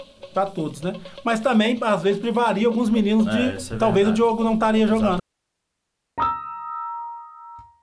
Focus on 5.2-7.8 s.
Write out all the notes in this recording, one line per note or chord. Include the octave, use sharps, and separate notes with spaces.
A#5 D#6 E6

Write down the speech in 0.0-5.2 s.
para todos, né? Mas também às vezes privaria alguns meninos de É, é talvez o Diogo não estaria jogando.